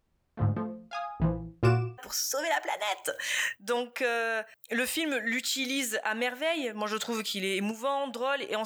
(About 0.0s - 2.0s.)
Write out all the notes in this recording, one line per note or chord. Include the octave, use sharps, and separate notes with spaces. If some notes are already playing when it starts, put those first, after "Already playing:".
G#2 D3 F3 A3
F3 A3
F5 G#5 D#6
A#1 E3 F3
A#2 F4 F#4 D6 E7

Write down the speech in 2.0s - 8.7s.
pour sauver la planète. Donc euh, le film l'utilise à merveille. Moi je trouve qu'il est émouvant, drôle et on